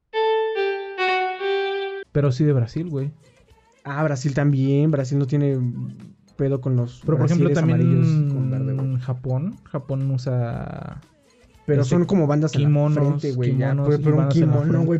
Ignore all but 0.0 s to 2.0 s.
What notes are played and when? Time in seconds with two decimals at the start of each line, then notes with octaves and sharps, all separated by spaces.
0.14 A4
0.56 G4
0.98 F#4
1.40 G4